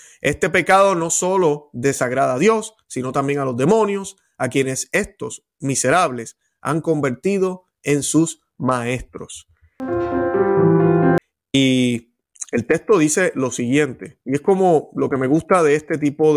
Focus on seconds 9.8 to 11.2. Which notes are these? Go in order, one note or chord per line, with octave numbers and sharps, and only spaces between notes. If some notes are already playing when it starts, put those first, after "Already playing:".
Already playing: C4
F4
C4
G3
E3
F4
C4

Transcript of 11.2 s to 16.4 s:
Y el texto dice lo siguiente, y es como lo que me gusta de este tipo